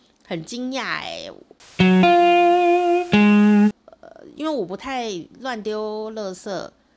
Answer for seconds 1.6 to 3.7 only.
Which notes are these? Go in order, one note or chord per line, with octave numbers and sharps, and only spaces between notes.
F#3
F4
G#3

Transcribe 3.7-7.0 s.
呃，因为我不太乱丢垃圾